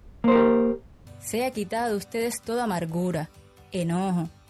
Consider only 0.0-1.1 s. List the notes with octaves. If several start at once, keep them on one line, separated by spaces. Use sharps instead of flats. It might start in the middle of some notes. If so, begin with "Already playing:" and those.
A#3 G4 A#4 C5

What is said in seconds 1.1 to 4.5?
Sea quitada de ustedes toda amargura, enojo,